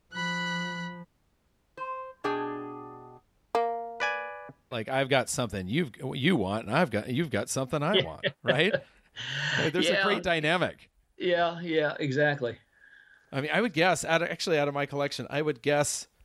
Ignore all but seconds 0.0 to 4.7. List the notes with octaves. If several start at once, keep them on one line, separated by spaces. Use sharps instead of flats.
F3 B5 F#6
C5
B2 D4 G#4 G5
A#3
B4 D5 G#5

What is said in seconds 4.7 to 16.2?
Like I've got something you've you want, and I've got you've got something I want, right? There's yeah. a great dynamic. Yeah, yeah, exactly. I mean, I would guess out of, actually out of my collection, I would guess